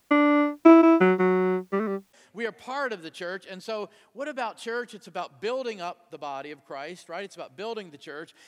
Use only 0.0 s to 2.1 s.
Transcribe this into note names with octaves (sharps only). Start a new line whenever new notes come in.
D4
E4
E4
F#3
F#3
G3
A3
G3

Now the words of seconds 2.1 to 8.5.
We are part of the church. And so, what about church? It's about building up the body of Christ, right? It's about building the church.